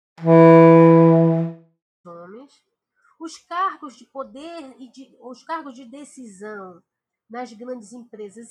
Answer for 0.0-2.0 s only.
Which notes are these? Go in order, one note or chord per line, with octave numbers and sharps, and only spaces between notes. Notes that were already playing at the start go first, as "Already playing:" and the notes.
E3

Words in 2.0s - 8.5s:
homens. Os cargos de poder e de, os cargos de decisão nas grandes empresas,